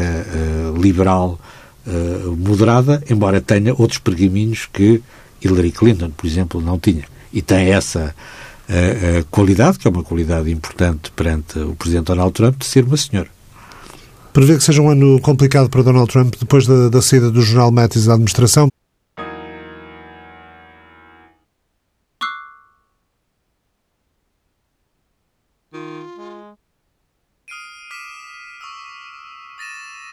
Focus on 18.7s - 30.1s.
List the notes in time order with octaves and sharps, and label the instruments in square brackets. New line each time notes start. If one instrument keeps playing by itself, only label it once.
[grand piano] E2 F#3 A#3 D#4 D#6 G#6
[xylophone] C#6 D6 E6 F#6 C7
[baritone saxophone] D#3 [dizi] F4
[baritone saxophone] G#3
[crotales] D#6 F6 C7 D7 D#7
D6 F6 B6 E7
C#6 D#6 E6
D#6 A6 A#6 D#7 E7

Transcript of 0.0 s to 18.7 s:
uh, liberal moderada, embora tenha outros pergaminhos que Hillary Clinton, por exemplo, não tinha. E tem essa qualidade, que é uma qualidade importante perante o Presidente Donald Trump, de ser uma senhora. Prevê que seja um ano complicado para Donald Trump depois da, da saída do Jornal Mattis da administração.